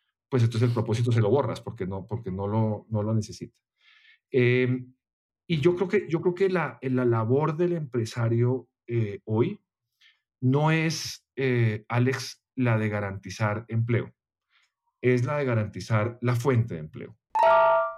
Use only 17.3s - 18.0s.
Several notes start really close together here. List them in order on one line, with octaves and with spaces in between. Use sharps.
A5 A#5 E5 F6 D6